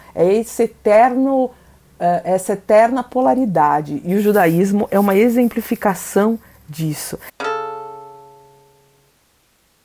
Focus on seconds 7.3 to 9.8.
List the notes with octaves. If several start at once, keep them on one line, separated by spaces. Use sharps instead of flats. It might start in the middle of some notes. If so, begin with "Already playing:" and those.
C#3 A4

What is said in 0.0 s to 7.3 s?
é esse eterno, uh, essa eterna polaridade. E o judaísmo é uma exemplificação disso.